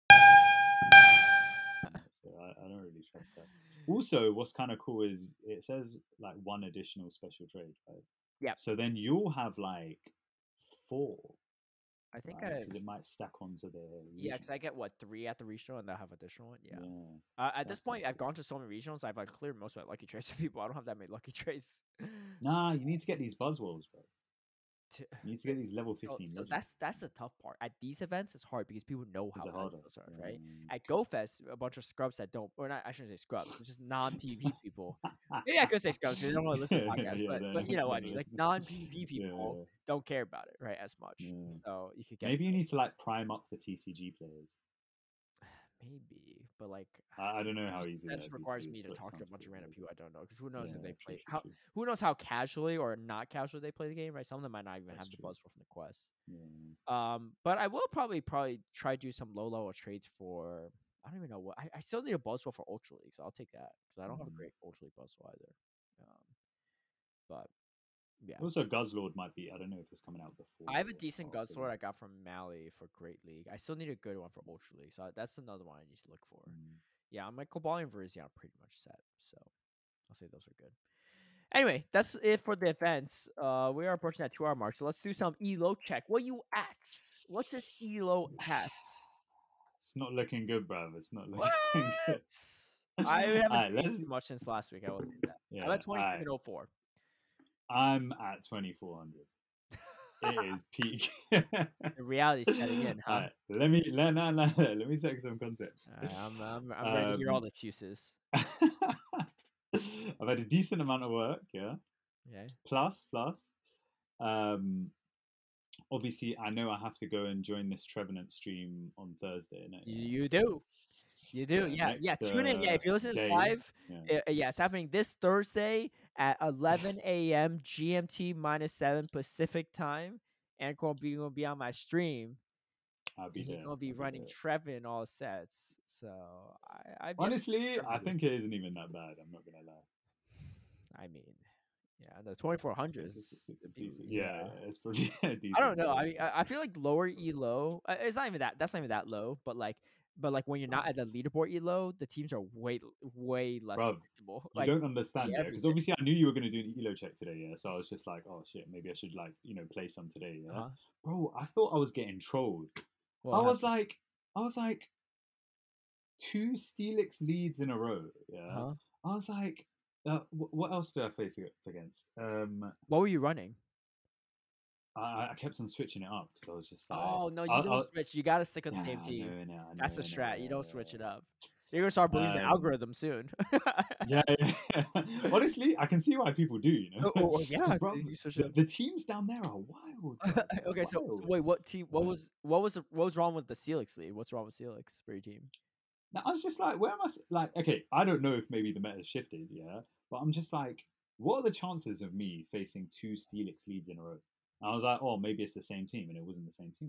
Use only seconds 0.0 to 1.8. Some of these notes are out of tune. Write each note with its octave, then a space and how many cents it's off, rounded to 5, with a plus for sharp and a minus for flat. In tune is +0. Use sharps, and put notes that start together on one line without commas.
G5 +45
G5 +20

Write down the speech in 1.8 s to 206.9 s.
so I, I don't really trust that. Also, what's kind of cool is it says like one additional special trade, right? Yeah. So then you'll have like four, I think Because it might stack onto the. yeah, because I get what three at the regional, and they'll have additional one. Yeah. Yeah. Uh, at this point, I've gone to so many regionals. I've like cleared most of my lucky trades to people. I don't have that many lucky trades. Nah, you need to get these Buzzwoles, bro. To- You need to get these level so, fifteen. so legends. that's that's the tough part. At these events, it's hard because people know how hard those are, right? Um, At GoFest, a bunch of scrubs that don't, or not, I shouldn't say scrubs, it's just non PvP people. Maybe I could say scrubs because they don't want to listen to podcasts, yeah, but, they but you know what I mean. Like listen. non PvP yeah, people don't care about it, right, as much. So you could get Maybe you need to like prime up the TCG players. Maybe, but like I, I don't know that how just- easy that just requires me to talk to a bunch of random people I don't know because who knows Yeah, if they play true, how true. who knows how casually or not casually they play the game, right? Some of them might not even That's have the true. Buzzwole from the quest. Yeah. Um, but I will probably probably try to do some low level trades for. I don't even know what I, I still need a Buzzwole for Ultra League, so I'll take that because I don't have a Mhm. great Ultra League Buzzwole either. Um, but yeah, Also, Guzzlord might be. I don't know if it's coming out before. I have a decent Guzzlord I got from Mally for Great League. I still need a good one for Ultra League, so that's another one I need to look for. Mm. Yeah, my Cobalt and Virizion are pretty much set, so I'll say those are good. Anyway, that's it for the events. Uh, we are approaching that two-hour mark, so let's do some Elo check. What you at? What's this Elo at? It's not looking good, bruv. It's not looking What? good. I haven't too much since last week. I that. Yeah, I'm at 2704. I'm at 2400. It is peak. The reality's setting in, huh? Alright, let me let, no, no, let me set some context. Alright, I'm, I'm, I'm ready to hear all Um, the excuses. I've had a decent amount of work, yeah. Yeah. Plus, plus, um, obviously, I know I have to go and join this Trevenant stream on Thursday. Night, You, so, do. You do. yeah, Yeah. Yeah. Tune in. Yeah. uh, If you listen to this live, Yeah. uh, yeah, it's happening this Thursday at 11 a.m. GMT minus 7 Pacific time. And gonna be gonna be on my stream. I'll be there. gonna be I'll running there. Trevenant all sets. So I, I've Honestly, I think it isn't even that bad. I'm not gonna lie. I mean, yeah, the 2400s. It's, it's, it's decent. Yeah, it's pretty decent. I don't know. I mean, I I feel like lower E low. uh, It's not even that. That's not even that low. But like, but like when you're not at the leaderboard E low, the teams are way, way less Bruv, predictable. You Like, don't understand, yeah? Because obviously I knew you were going to do an elo check today, yeah. So I was just like, oh shit, maybe I should like you know play some today, yeah. uh-huh. Bro, I thought I was getting trolled. Well, I was like, I was like, two Steelix leads in a row, yeah. uh-huh. I was like, uh, what else did I face against? Um, What were you running? I, I kept on switching it up because I was just like, Oh no, you I- don't I- switch. You gotta stick on the same team. know, I know, I That's a strat. You don't switch it up. You're gonna start believing the Um, algorithm soon. Yeah, yeah. honestly, I can see why people do. You know, Oh, oh, oh, yeah, you the, the teams down there are wild. okay, so, so wait, what team? What was what was what was wrong with the Steelix lead? What's wrong with Steelix for your team? Now, I was just like, where am I? Like, okay, I don't know if maybe the meta shifted, yeah, but I'm just like, what are the chances of me facing two Steelix leads in a row? And I was like, oh, maybe it's the same team, and it wasn't the same team.